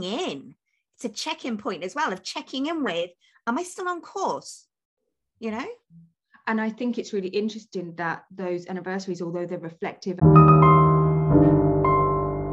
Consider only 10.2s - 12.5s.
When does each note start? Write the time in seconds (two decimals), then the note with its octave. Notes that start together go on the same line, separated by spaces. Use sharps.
10.21 D#2 D#3 G3
10.36 D#6
10.48 D#6
10.62 C6
11.30 G1 G2 D#3 G3
11.84 C6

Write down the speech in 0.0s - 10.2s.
in. It's a check-in point as well of checking in with am i still on course you know and i think it's really interesting that those anniversaries although they're reflective